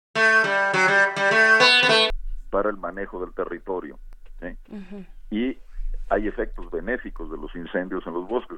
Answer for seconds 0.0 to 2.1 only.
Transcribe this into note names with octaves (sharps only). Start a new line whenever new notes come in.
A3
G3
F#3
G3
G3
A3
B3
B3
A3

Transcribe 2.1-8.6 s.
para el manejo del territorio. Y hay efectos benéficos de los incendios en los bosques.